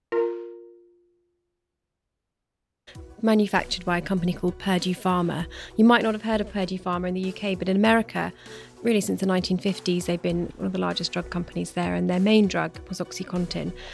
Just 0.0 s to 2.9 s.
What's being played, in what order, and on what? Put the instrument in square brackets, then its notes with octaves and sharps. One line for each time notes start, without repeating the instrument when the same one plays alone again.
[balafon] F4 [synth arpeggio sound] A#4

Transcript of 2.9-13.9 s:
manufactured by a company called Purdue Pharma. You might not have heard of Purdue Pharma in the UK, but in America, really since the 1950s. They've been one of the largest drug companies there, and their main drug was Oxycontin,